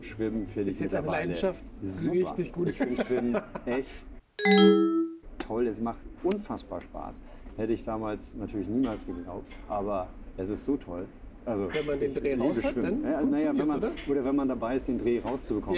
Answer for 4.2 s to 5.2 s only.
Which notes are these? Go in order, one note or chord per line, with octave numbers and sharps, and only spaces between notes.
G#4
G3
G#4
E4